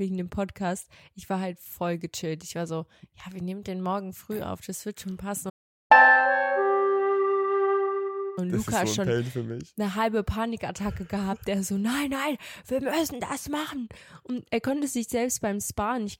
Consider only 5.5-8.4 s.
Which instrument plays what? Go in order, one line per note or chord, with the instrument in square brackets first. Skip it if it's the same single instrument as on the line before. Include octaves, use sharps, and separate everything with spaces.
[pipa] C4 A5
[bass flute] C#5
G4